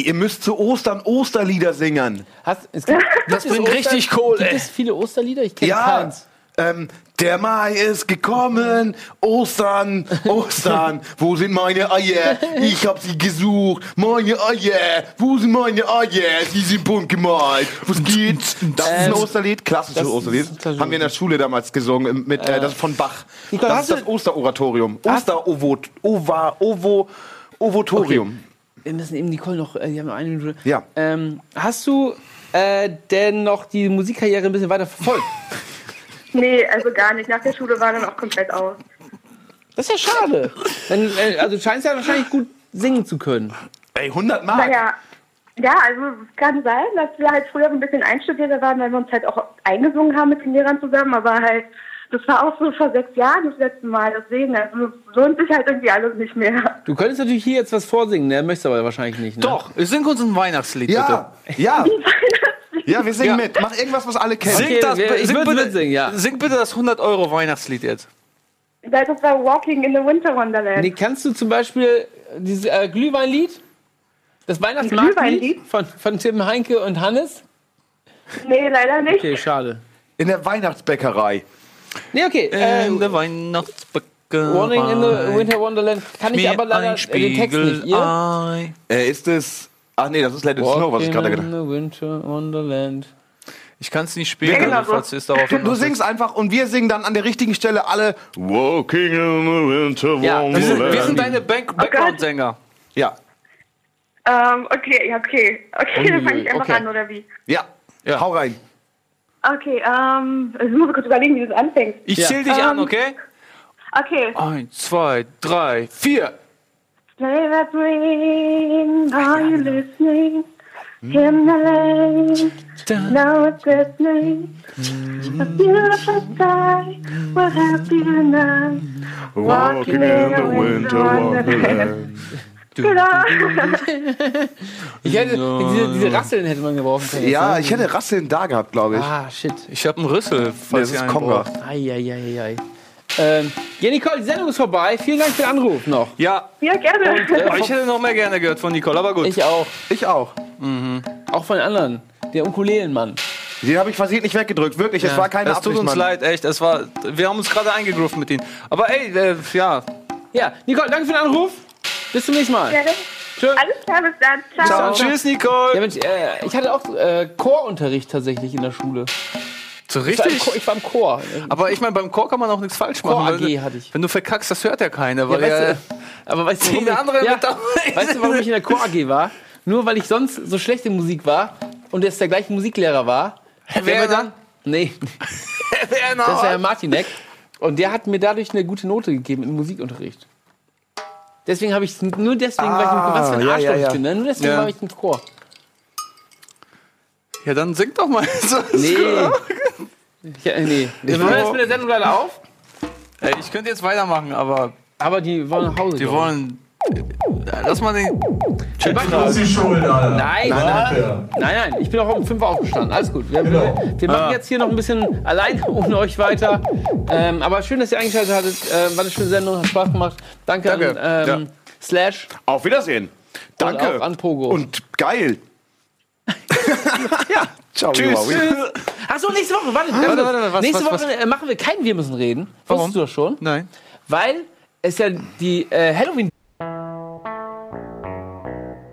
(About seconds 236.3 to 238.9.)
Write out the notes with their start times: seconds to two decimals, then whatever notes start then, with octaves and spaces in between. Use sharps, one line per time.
236.60 E3
237.25 A3
237.73 A#1
238.04 F#2
238.45 B1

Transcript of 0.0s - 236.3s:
ihr müsst zu Ostern Osterlieder singen. Hast, es gibt, Das bringt richtig Kohle. Gibt es viele Osterlieder? Ich kenne Ja. keins. Ähm, der Mai ist gekommen, Ostern, Ostern, wo sind meine Eier? Ich hab sie gesucht, meine Eier, wo sind meine Eier? Sie sind bunt gemalt. Was geht? Das ist ein Ähm, Osterlied, klassisches Osterlied. Haben wir in der Schule damals gesungen, mit, äh, das ist von Bach. Das ist das Osteroratorium. Osterovot, Ova, Ovo, Ovotorium. Wir müssen eben Nicole noch, äh, die haben noch eine Minute. Ja. Ähm, hast du äh, denn noch die Musikkarriere ein bisschen weiter verfolgt? Nee, also gar nicht. Nach der Schule war dann auch komplett aus. Das ist ja schade. Wenn, äh, also du scheinst ja wahrscheinlich gut singen zu können. Ey, 100 Mark. Naja, ja, also es kann sein, dass wir halt früher ein bisschen einstudierter waren, weil wir uns halt auch eingesungen haben mit den Lehrern zusammen, aber halt, das war auch so vor sechs Jahren das letzte Mal, deswegen, also es lohnt sich halt irgendwie alles nicht mehr. Du könntest natürlich hier jetzt was vorsingen, ne? Möchtest aber wahrscheinlich nicht, ne? Doch, sing uns ein Weihnachtslied Ja, ja. Ja, wir singen Ja. mit. Mach irgendwas, was alle kennen. Okay, Sing, das, wir- ich sing, bitte, mitsingen, ja. sing bitte das 100 Euro Weihnachtslied jetzt. Das war Walking in the Winter Wonderland. Nee, kannst du zum Beispiel dieses äh, Glühweinlied? Das Weihnachtsmarktlied von, von Tim Heinke und Hannes? Nee, leider nicht. Okay, schade. In der Weihnachtsbäckerei. Nee, okay. Äh, In der Weihnachtsbäckerei. Warning in the Winter Wonderland kann ich aber leider äh, den Text nicht. Ihr? Äh, ist es. Ach nee, das ist Let It Snow, was ich gerade gedacht in the Winter Wonderland. Ich kann es nicht spielen, Ja, genau also, so. falls es darauf Du, du singst einfach und wir singen dann an der richtigen Stelle alle Walking in the Winter Ja, Wir sind, wir Wonderland. sind deine Bank Background-Sänger. Ja, Ähm, okay, ja, okay. Okay, dann fange ich einfach Okay. an, oder wie? ja, Ja. hau rein. Okay, ähm, ich muss kurz überlegen, wie das anfängt. Ich Ja. zähl dich Ähm, an, okay? Okay. Eins, zwei, drei, vier. Play that ring, are you listening? In the lane, now it's listening. A beautiful sky, we're happy tonight. Walking in the winter wonderland. Genau. Ich hätte, diese, diese Rasseln hätte man geworfen können. Ja, ich hätte Rasseln da gehabt, glaube ich. Ah, shit. Ich habe einen Rüssel, Nee, falls das ihr ist Konga. braucht. Eieieiei. Ähm, ja, Nicole, die Sendung ist vorbei. Vielen Dank für den Anruf noch. Ja, Ja, gerne. aber ich hätte noch mehr gerne gehört von Nicole, aber gut. Ich auch. Ich auch. Auch von den anderen. Der Ukulelenmann. Den habe ich versehentlich weggedrückt. Wirklich, es war keine es tut uns Mann. leid, echt. Es war, wir haben uns gerade eingegroovt mit ihnen. Aber ey, äh, ja, Ja, Nicole, danke für den Anruf. Bis zum nächsten Mal. Gerne. Tschö. Alles klar, bis dann. Ciao. Ciao. Tschüss, Nicole. Ja, Mensch, äh, ich hatte auch äh, Chorunterricht tatsächlich in der Schule. So Ich war im richtig. Chor. Ich war im Chor. Aber ich meine, beim Chor kann man auch nichts falsch machen. Chor AG hatte ich. Wenn du verkackst, das hört ja keiner. Weil Ja, weißt du, aber weißt du, warum, Zehn andere ja, mit weißt du, warum ich in der Chor AG war? Nur weil ich sonst so schlechte Musik war und es der gleiche Musiklehrer war. Wer der mir dann? Nee, das ist der Herr Martinek. Und der hat mir dadurch eine gute Note gegeben im Musikunterricht. Deswegen habe ich nur deswegen, weil ich Ah, was für ein ja, Arschloch ja, ja. ich bin, ne? Nur deswegen Ja. war ich im Chor. ja, dann sing doch mal. So, Nee. Ja, nee. Wir hören jetzt mit der Sendung leider auf, Ey, ich könnte jetzt weitermachen, aber aber die wollen nach Hause. die ich. wollen. Äh, Lass mal den. Machen- Das ist die Schuld, Alter. Nein, Ja. nein, nein, ich bin auch um 5 Uhr aufgestanden. Alles gut. Wir, Genau. wir machen jetzt hier noch ein bisschen allein ohne euch weiter. Ähm, aber schön, dass ihr eingeschaltet hattet. Ähm, war eine schöne Sendung, hat Spaß gemacht. Danke, Danke. an ähm, Slash Auf Wiedersehen. Danke. und auch an Pogo. Und geil. ja. Ciao. Tschüss. Achso, nächste Woche, warte, Warte, kurz. warte, was, nächste was, Woche äh, machen wir kein Wir müssen reden. Wusstest du das schon? Nein. Weil es ja die äh, Halloween